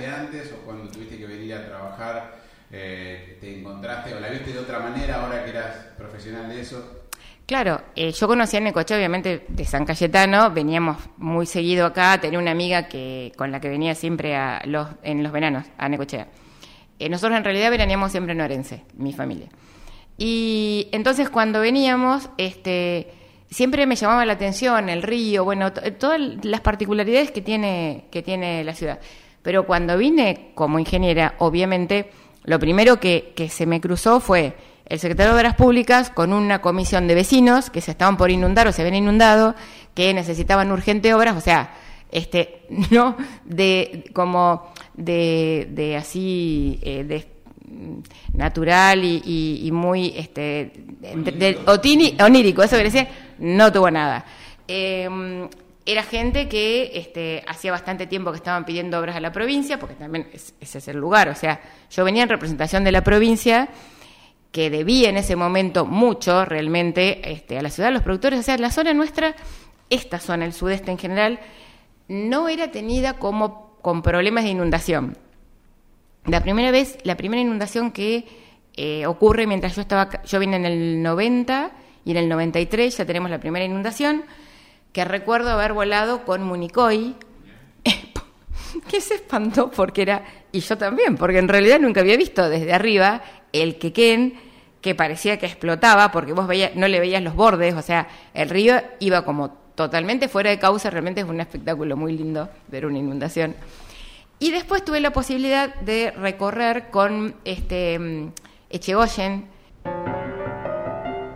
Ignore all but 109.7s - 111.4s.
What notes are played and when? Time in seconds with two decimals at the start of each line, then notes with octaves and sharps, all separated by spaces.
109.85 F3 C#5
110.06 C2
110.13 C#5
110.25 C3
110.39 D5
110.45 C2
110.65 F3 D#5
110.85 C2 E5
111.05 C3 F5